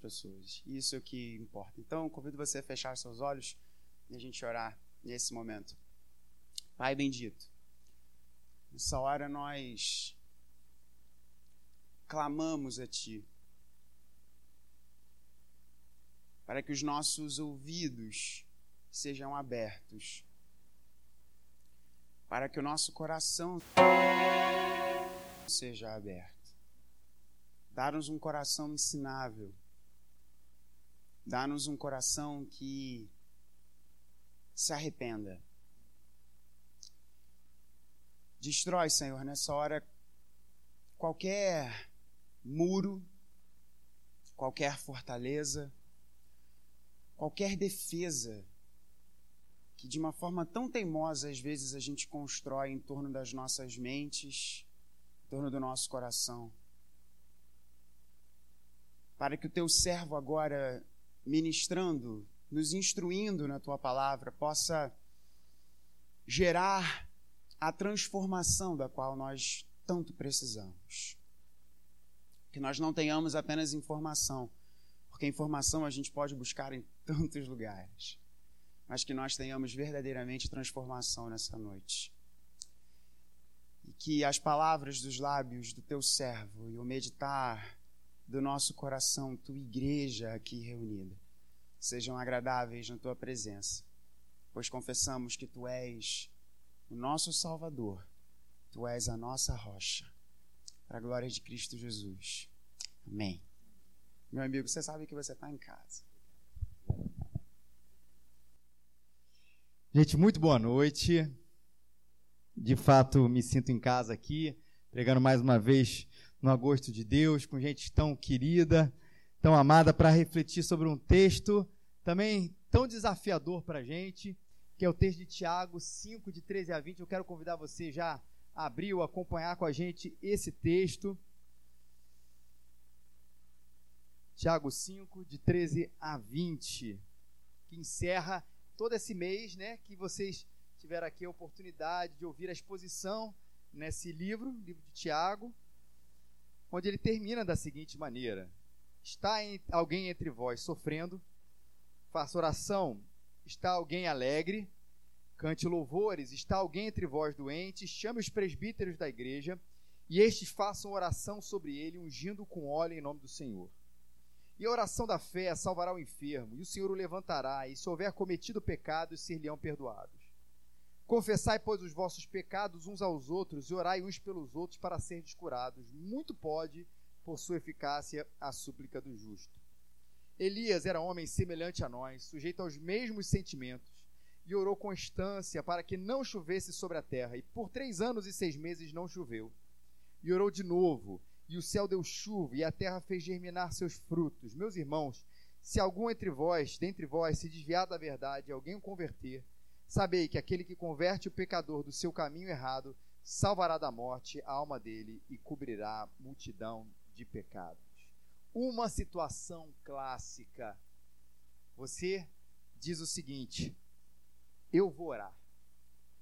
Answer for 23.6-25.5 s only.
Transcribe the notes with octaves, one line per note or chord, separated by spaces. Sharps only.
F#3 C4 F4 F#4 C#5 F5 B5 C7